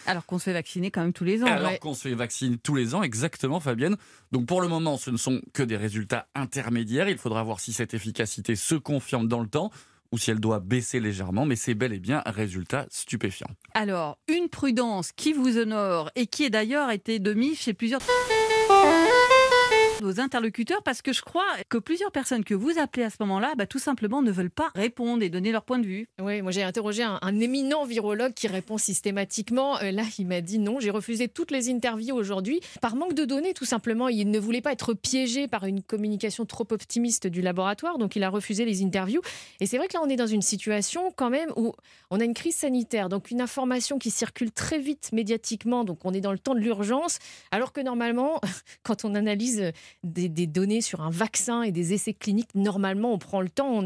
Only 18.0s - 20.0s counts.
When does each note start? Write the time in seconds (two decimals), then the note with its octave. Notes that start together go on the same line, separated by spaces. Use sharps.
18.08 B4
18.30 A4
18.50 A4
18.70 G4
18.84 D4
18.91 E4
19.06 A4
19.10 B4
19.31 C5
19.51 B4
19.71 A4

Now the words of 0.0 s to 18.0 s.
Alors qu'on se fait vacciner quand même tous les ans. Alors qu'on se fait vacciner tous les ans, exactement Fabienne. Donc pour le moment, ce ne sont que des résultats intermédiaires. Il faudra voir si cette efficacité se confirme dans le temps ou si elle doit baisser légèrement, mais c'est bel et bien un résultat stupéfiant. Alors, une prudence qui vous honore et qui est d'ailleurs été de mise chez plusieurs